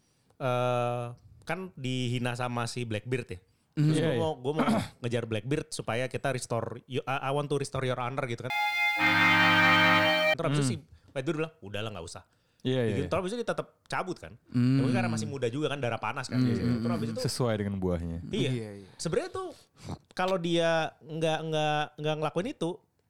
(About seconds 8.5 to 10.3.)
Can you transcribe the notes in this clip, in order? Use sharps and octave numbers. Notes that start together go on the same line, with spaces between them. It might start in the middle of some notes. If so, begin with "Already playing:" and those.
Already playing: F5 G#5
G#2 F3 C4 D#4 F5 G#5
D#5 G5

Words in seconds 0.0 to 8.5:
eh kan dihina sama si Blackbeard ya. Terus Iya, gue iya. mau gue mau ngejar Blackbeard supaya kita restore you- I want to restore your honor gitu kan.